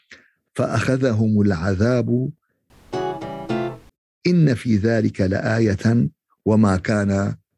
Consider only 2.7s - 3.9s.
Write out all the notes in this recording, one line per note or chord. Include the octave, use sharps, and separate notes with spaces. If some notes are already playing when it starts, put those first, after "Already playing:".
C#3 E3 G3 F#4 G#4
C#3 E3 G3
C3 E3 A3 F4 G4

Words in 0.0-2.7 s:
فأخذهم العذاب